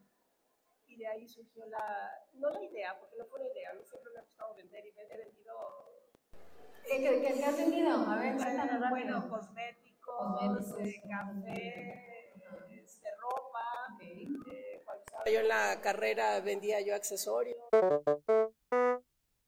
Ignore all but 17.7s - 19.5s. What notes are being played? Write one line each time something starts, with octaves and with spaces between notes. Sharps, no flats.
A3
F#3
D3
D3
A3
B3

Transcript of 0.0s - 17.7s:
y de ahí surgió la, no la idea, porque no fue una idea, a mí siempre me ha gustado vender y he vendido... ¿Qué, qué, has vendido? A ver, bueno, bueno cosméticos, eh, café, este, ropa. Eh, cuando estaba yo en la carrera vendía yo accesorios.